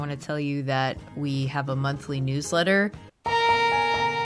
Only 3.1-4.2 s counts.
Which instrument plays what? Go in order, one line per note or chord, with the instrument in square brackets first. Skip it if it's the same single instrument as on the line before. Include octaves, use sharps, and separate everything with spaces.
[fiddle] A#4 [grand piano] A#5
[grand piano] A#5
G#5
A#5